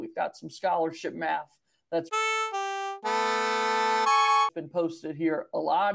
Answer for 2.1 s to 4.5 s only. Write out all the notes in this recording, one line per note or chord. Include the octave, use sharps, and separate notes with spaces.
A4
G4
A3 B3 A5
A4 G#5 C#6